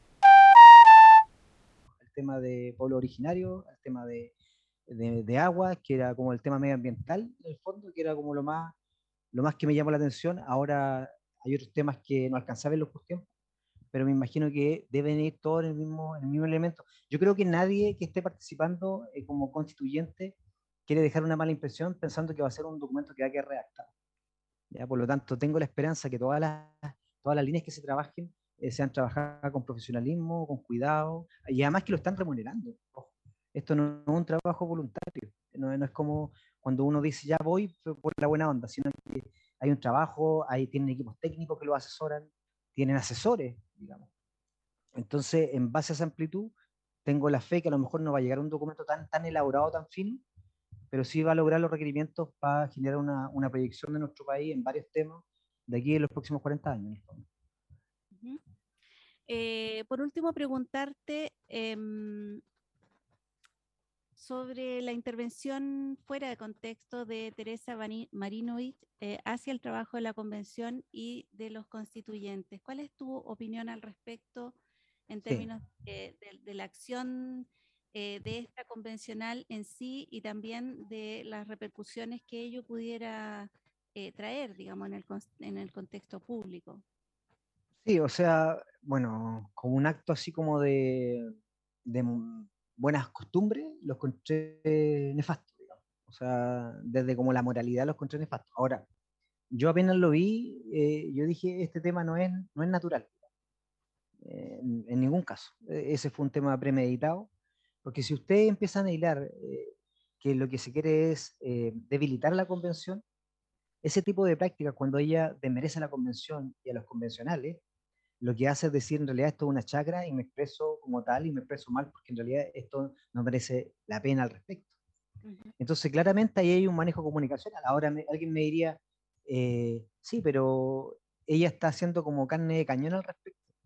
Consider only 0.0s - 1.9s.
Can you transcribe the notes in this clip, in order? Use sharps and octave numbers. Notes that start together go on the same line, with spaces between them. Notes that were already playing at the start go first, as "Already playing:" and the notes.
G5
A#5
A5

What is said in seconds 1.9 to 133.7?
el tema de pueblo originario, el tema de, de, agua, que era como el tema medioambiental, en el fondo, que era como lo más, lo más que me llamó la atención. Ahora hay otros temas que no alcanzaba a verlos por tiempo, pero me imagino que deben ir todos en el mismo, en el mismo elemento. Yo creo que nadie que esté participando eh, como constituyente quiere dejar una mala impresión pensando que va a ser un documento que va a quedar redactado. ¿ya? Por lo tanto, tengo la esperanza que todas las, todas las líneas que se trabajen eh, sean trabajadas con profesionalismo, con cuidado, y además que lo están remunerando. Esto no, es un trabajo voluntario, no, no, es como cuando uno dice ya voy por la buena onda, sino que hay un trabajo, hay, tienen equipos técnicos que lo asesoran, tienen asesores, digamos. Entonces, en base a esa amplitud, tengo la fe que a lo mejor no va a llegar un documento tan, tan elaborado, tan fino, pero sí va a lograr los requerimientos para generar una, una proyección de nuestro país en varios temas de aquí en los próximos 40 años. Eh, por último, preguntarte, em, sobre la intervención fuera de contexto de Teresa Marinovich eh, hacia el trabajo de la convención y de los constituyentes. ¿Cuál es tu opinión al respecto en términos de, la acción eh, de esta convencional en sí y también de las repercusiones que ello pudiera eh, traer, digamos, en el, en el contexto público? Sí, o sea, bueno, como un acto así como de, de buenas costumbres, los encontré nefastos, digamos. O sea, desde como la moralidad los encontré nefastos. Ahora, yo apenas lo vi, eh, yo dije, este tema no es, no es natural. Eh, en, ningún caso. E, ese fue un tema premeditado. Porque si ustedes empiezan a hilar eh, que lo que se quiere es debilitar la convención, ese tipo de prácticas, cuando ella desmerece a la convención y a los convencionales, lo que hace es decir, en realidad esto es una chacra y me expreso como tal y me expreso mal porque en realidad esto no merece la pena al respecto. Entonces, claramente ahí hay un manejo comunicacional. Ahora alguien me diría, eh, sí, pero ella está haciendo como carne de cañón al respecto.